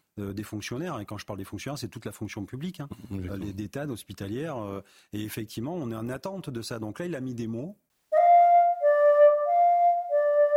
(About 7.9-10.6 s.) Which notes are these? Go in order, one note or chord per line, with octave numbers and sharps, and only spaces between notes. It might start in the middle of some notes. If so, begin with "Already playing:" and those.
D#5
F5
D5
F5
D5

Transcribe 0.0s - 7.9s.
Des fonctionnaires. Et quand je parle des fonctionnaires, c'est toute la fonction publique, hein, les d'État, hospitalières. et effectivement, on est en attente de ça. Donc là, il a mis des mots.